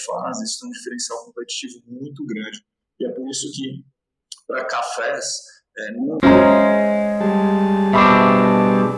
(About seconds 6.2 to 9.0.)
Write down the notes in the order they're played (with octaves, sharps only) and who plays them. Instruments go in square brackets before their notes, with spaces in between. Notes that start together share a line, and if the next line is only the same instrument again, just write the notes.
[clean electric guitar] G#3 [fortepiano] C#4 [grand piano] C5 E5 A#5
[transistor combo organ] G3 G#4 A5
[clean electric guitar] B2 C4 D4 [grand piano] E5 B5 D6